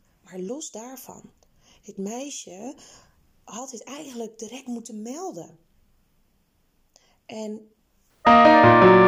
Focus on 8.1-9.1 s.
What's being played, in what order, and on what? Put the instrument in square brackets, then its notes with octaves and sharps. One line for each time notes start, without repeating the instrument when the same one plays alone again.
[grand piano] A#3 [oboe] D#5
[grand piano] D#4
[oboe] D5
[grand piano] A#2
F#3